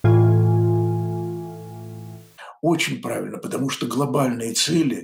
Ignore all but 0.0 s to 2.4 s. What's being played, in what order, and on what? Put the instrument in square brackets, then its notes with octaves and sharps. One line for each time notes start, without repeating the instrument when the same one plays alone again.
[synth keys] A2 E3 F4 G#5